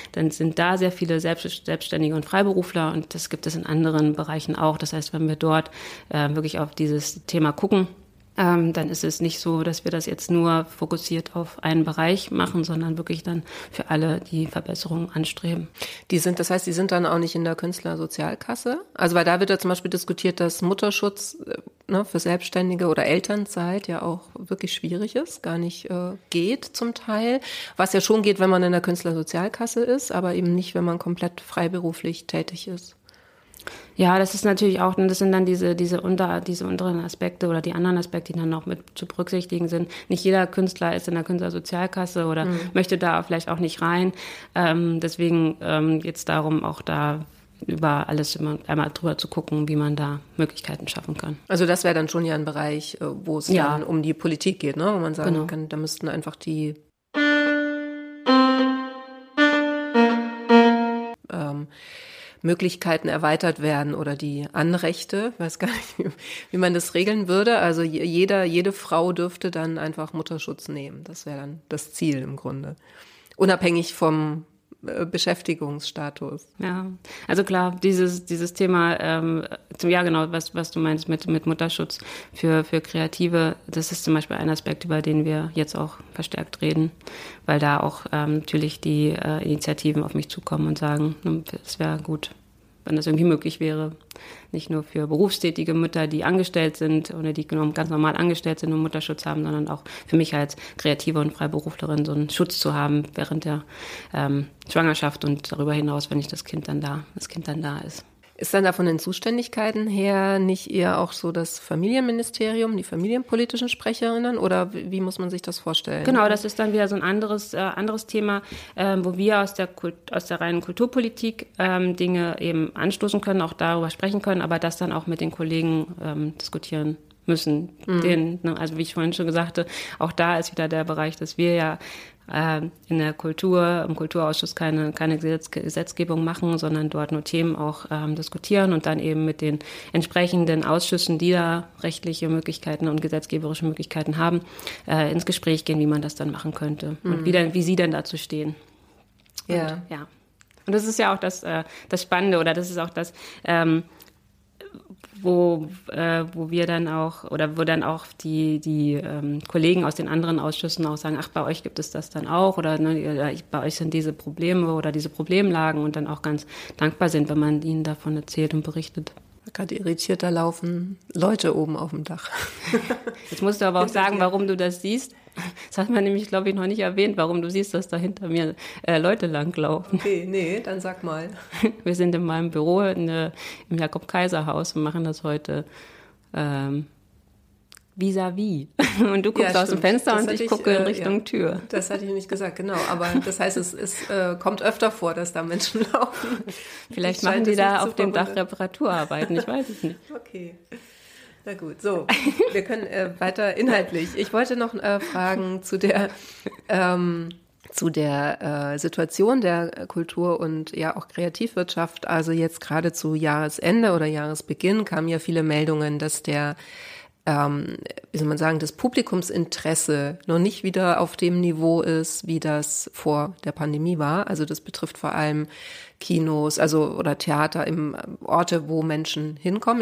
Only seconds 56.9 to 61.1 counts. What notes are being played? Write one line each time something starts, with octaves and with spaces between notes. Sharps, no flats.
D4
C4
D4
A#3
A#3